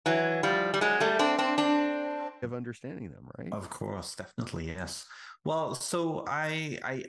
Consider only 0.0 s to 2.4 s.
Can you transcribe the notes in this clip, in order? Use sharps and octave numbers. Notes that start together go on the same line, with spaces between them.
E3 F#3
F3 G3
G3
F#3 G#3
G3 A3
C4 D4
C4 D4
C4 D4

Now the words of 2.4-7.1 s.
of mm-hmm. understanding them, right? Of course, definitely, yes. Well, so I, I